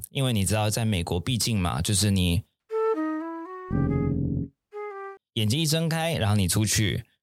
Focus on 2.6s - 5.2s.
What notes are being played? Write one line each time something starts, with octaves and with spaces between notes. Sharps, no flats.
A4
D#4
E4
F#4
F1 D#2 C#3 G4
G#4
G#4
G4